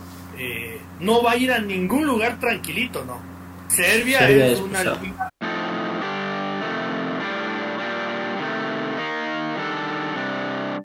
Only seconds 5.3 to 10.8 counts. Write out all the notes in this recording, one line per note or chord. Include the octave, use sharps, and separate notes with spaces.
A2 F3 C4 D#4 A4
G2 D3 G3 D4 G4
F2 C3 D#3 A3
A2 G3 D4
A#2 G3 D4
C3 D#3 A3
D#3 A#3 D#4
D#3 G3 D4 A4
C3 G3 D4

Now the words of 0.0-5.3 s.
Eh, no va a ir a ningún lugar tranquilito, ¿no? Serbia, es, una